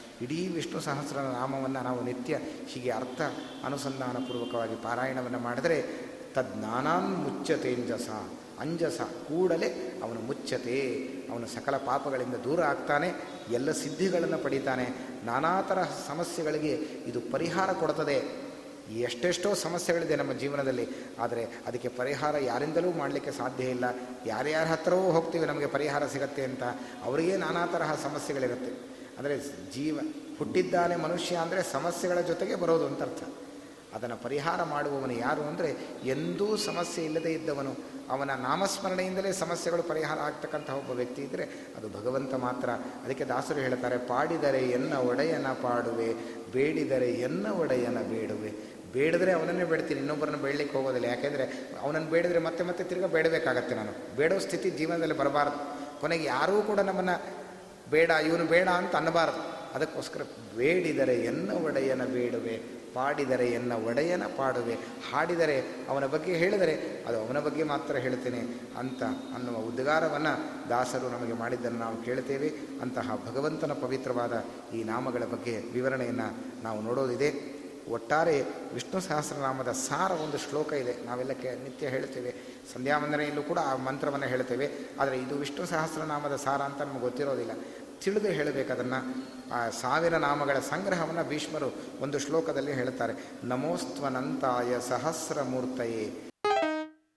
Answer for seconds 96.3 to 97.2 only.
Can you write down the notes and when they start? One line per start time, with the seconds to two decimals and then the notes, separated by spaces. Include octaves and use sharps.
96.45 G#4
96.50 G5
96.56 E5
96.62 D#4